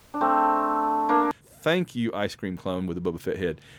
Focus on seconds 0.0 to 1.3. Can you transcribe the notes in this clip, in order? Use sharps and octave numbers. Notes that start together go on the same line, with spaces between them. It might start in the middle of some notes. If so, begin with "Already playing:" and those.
D4
A3 C4
A#3 D4